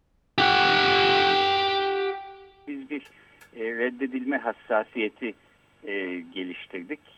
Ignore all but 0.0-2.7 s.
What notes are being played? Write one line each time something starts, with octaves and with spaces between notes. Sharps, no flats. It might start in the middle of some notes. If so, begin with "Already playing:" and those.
G4 F#5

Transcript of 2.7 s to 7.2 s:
Biz bir e, reddedilme hassasiyeti e, geliştirdik